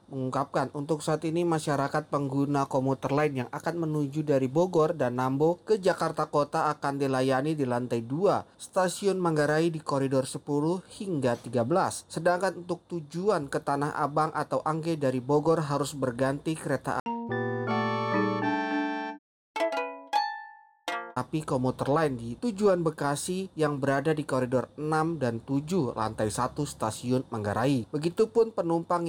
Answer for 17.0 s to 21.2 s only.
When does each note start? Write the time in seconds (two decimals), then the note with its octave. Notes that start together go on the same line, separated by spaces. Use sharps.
17.06 A#3 A#5
17.29 A#2 B3 G4 A6
17.67 A3 A4 D5 F#5 C#6
18.12 G3 D#4 G#4
18.42 A3 D4 G5 A5
18.71 D4
19.56 E4 A4
19.72 C#4 B4
20.13 G#5 A5
20.88 F3 A#3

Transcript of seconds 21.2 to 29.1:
api komuter lain di tujuan Bekasi yang berada di koridor 6 dan 7 lantai 1 stasiun Manggarai. Begitupun penumpang